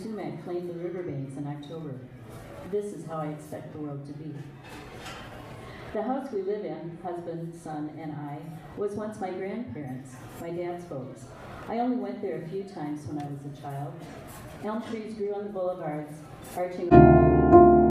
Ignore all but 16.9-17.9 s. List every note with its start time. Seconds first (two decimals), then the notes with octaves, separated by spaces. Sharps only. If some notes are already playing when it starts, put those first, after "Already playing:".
Already playing: D2 C3 D#3 F4
17.52 F4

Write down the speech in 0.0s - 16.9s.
sumac claim the riverbanks in October. This is how I expect the world to be. The house we live in, husband, son, and I, was once my grandparents', my dad's folks. I only went there a few times when I was a child. Elm trees grew on the boulevards, arching